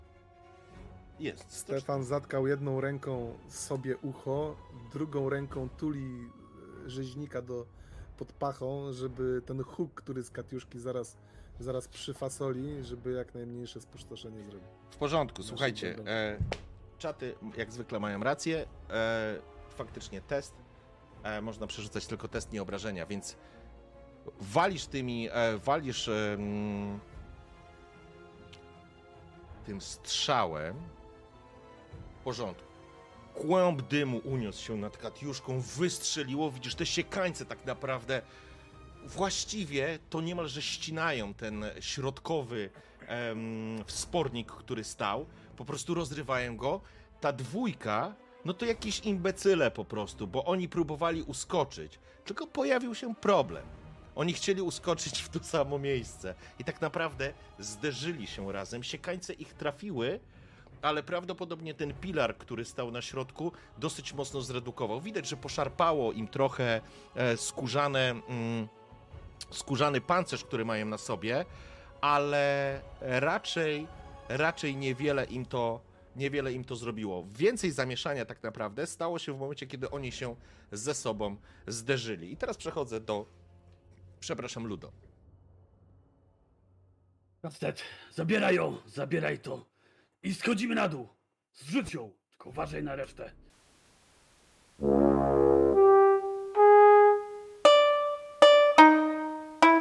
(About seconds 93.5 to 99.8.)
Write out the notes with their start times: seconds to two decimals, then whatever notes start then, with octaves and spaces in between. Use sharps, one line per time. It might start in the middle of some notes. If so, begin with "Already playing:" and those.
94.81 C#2
95.74 G4
96.58 G#4
97.65 D5
98.42 D5
98.78 D#4
99.62 E4